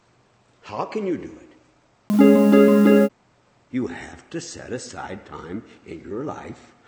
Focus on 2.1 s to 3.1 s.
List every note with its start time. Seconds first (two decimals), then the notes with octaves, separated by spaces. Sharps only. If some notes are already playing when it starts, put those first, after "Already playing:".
Already playing: G#3
2.19 C#4 G#4 C#5
2.35 G#3
2.52 C#4 G#4 C#5
2.68 G#3
2.85 C#4 G#4 C#5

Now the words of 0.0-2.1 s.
How can you do it?